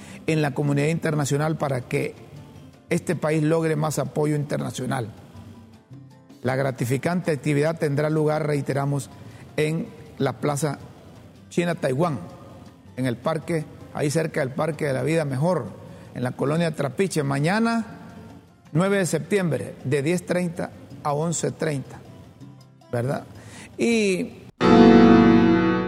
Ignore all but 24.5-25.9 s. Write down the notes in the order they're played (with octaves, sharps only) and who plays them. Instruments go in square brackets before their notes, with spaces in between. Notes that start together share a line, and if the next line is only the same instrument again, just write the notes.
[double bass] G#1 [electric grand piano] B2 F#3 A4 [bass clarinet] A#3 [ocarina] E4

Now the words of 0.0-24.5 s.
en la comunidad internacional para que este país logre más apoyo internacional. La gratificante actividad tendrá lugar, reiteramos, en la Plaza China Taiwán, en el parque, ahí cerca del Parque de la Vida Mejor, en la colonia Trapiche, mañana 9 de septiembre, de 10.30 a 11.30, ¿verdad? Y,